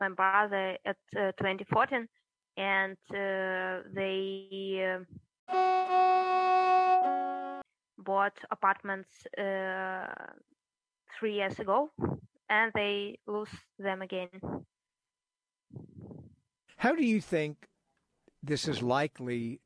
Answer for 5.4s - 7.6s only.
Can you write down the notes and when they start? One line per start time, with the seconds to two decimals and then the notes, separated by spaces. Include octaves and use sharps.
5.50 F#4
5.89 F#4
7.06 C#4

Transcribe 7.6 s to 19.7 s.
bought apartments three years ago and they lose them again. How do you think this is likely